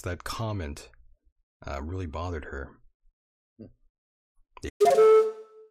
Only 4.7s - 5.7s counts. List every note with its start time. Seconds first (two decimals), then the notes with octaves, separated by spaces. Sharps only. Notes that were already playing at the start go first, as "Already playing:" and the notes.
4.81 G#4
4.86 F5
4.91 C#5
4.96 A4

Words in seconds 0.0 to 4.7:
that comment uh really bothered her. They